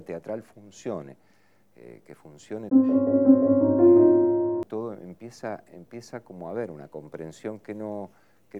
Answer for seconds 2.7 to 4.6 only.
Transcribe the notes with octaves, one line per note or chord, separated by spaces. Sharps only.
C4
C#4
C#4
C4
C#4
D#4
F4
D#4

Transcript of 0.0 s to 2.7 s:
teatral funcione, eh, que funcione